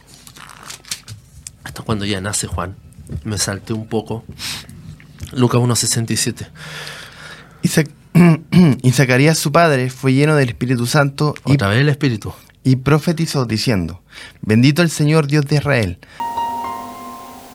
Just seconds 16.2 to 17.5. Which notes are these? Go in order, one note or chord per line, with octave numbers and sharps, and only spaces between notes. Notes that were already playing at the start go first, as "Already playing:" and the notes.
Already playing: A#5
A#5
C6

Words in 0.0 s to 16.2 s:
Esto es cuando ya nace Juan. Me salté un poco. Lucas 1, 67. Y, Zacarías su padre fue lleno del Espíritu Santo. Otra vez el Espíritu. Y profetizó diciendo, bendito el Señor Dios de Israel